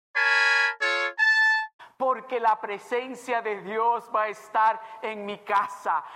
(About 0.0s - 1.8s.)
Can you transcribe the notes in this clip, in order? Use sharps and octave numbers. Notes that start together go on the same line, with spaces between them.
A#4 C#5 G#5 A5 B5
F4 A4 C#5
A5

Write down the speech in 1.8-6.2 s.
porque la presencia de Dios va a estar en mi casa.